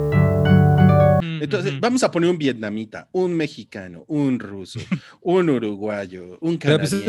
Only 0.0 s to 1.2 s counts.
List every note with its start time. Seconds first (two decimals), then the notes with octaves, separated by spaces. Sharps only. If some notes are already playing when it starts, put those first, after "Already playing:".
Already playing: D2
0.12 G2 D3 F#3 E5
0.45 G2 F#3 F#5
0.77 G2 F#3 F#5
0.89 D5
1.00 C#5